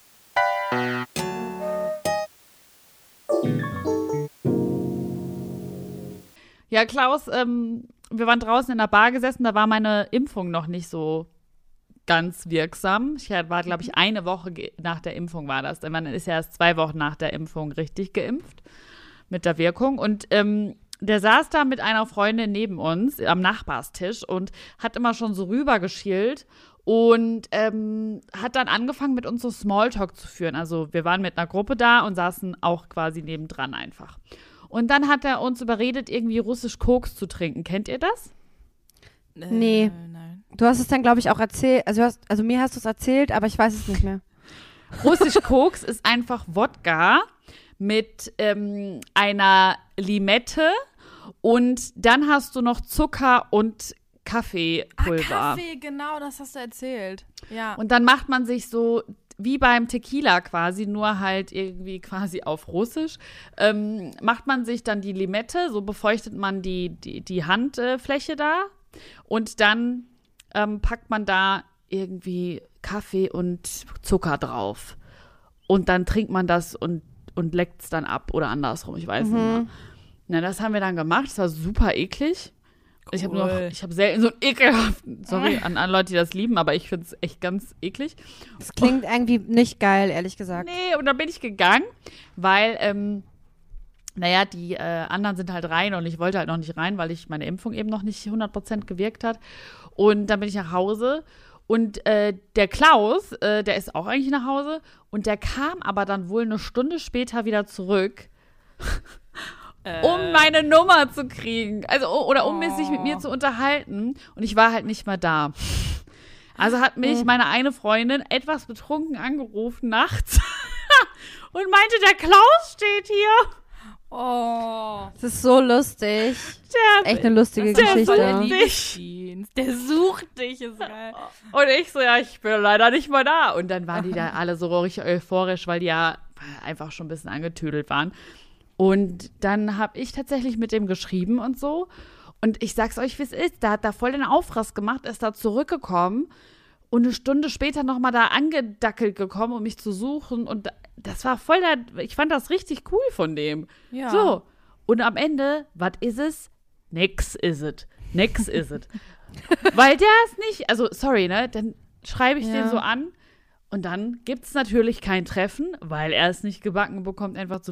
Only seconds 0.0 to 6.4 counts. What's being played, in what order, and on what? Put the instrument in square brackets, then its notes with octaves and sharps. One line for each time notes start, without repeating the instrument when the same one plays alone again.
[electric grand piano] D5 F5 G5 B5 F#6 B6
B2
[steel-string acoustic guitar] D2 F#3 A5 [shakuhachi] F#4
[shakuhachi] A#3
D#5
[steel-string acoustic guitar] D#5 [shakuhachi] G#5
[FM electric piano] E4 F4 G4 A4 C#5 D5
A#2 D3 E3 G#3 B3
C#6 G#6 A6
F#2 B3 C#6
D#4 G4 A4
D3 A4
[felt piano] F#1 G#2 C3 A#3 F4 A#4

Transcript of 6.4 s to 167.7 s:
Ja, Klaus, ähm, wir waren draußen in der Bar gesessen, da war meine Impfung noch nicht so ganz wirksam. Ich war, glaube ich, eine Woche nach der Impfung war das. Denn man ist ja erst zwei Wochen nach der Impfung richtig geimpft mit der Wirkung. Und ähm, der saß da mit einer Freundin neben uns am Nachbarstisch und hat immer schon so rübergeschielt und ähm, hat dann angefangen, mit uns so Smalltalk zu führen. Also wir waren mit einer Gruppe da und saßen auch quasi nebendran einfach. Und dann hat er uns überredet, irgendwie russisch Koks zu trinken. Kennt ihr das? Äh, Nee. Nein. Du hast es dann, glaube ich, auch erzählt. Also, hast, also mir hast du es erzählt, aber ich weiß es nicht mehr. Russisch Koks ist einfach Wodka mit ähm, einer Limette und dann hast du noch Zucker und Kaffeepulver. Ah, Kaffee, genau, das hast du erzählt. Ja. Und dann macht man sich so wie beim Tequila quasi, nur halt irgendwie quasi auf Russisch, ähm, macht man sich dann die Limette, so befeuchtet man die, die, die Handfläche da und dann ähm, packt man da irgendwie Kaffee und Zucker drauf. Und dann trinkt man das und, und leckt es dann ab oder andersrum, ich weiß nicht mehr. Na, das haben wir dann gemacht, das war super eklig. Ich habe noch, Cool. ich habe selten so einen ekelhaften, sorry an alle Leute, die das lieben, aber ich finde es echt ganz eklig. Das klingt irgendwie nicht geil, ehrlich gesagt. Nee, und dann bin ich gegangen, weil, ähm, naja, die äh, anderen sind halt rein und ich wollte halt noch nicht rein, weil ich meine Impfung eben noch nicht 100% gewirkt hat. Und dann bin ich nach Hause und äh, der Klaus, äh, der ist auch eigentlich nach Hause und der kam aber dann wohl eine Stunde später wieder zurück, Äh, um meine Nummer zu kriegen. Also, oder um Oh. sich mit mir zu unterhalten. Und ich war halt nicht mehr da. Also hat mich meine eine Freundin etwas betrunken angerufen nachts und meinte, der Klaus steht hier. Oh. Das ist so lustig. Der, Echt eine lustige Der Geschichte. soll die- Liebesdienst. Der sucht dich, ist geil. und ich so, ja, ich bin leider nicht mehr da. Und dann waren die da alle so richtig euphorisch, weil die ja einfach schon ein bisschen angetüdelt waren. Und dann habe ich tatsächlich mit dem geschrieben und so. Und ich sag's euch, wie es ist. Da hat da voll den Aufriss gemacht, ist da zurückgekommen und eine Stunde später nochmal da angedackelt gekommen, um mich zu suchen. Und das war voll der, ich fand das richtig cool von dem. Ja. So. Und am Ende, was ist es? Nix is it. Nix is it. Weil der ist nicht, also sorry, ne? Dann schreibe ich Ja. den so an und dann gibt es natürlich kein Treffen, weil er es nicht gebacken bekommt, einfach zu